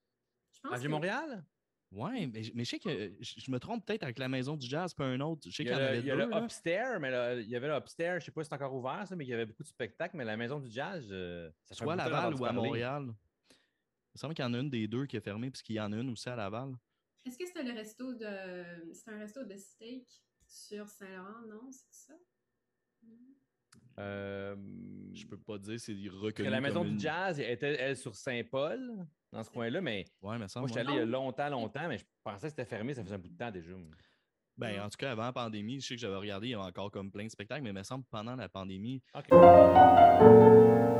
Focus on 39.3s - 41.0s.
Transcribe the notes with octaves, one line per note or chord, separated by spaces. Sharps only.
F#2 F3 C5
F5
D#5
F#5
F5
A#2 F#3 A4
A4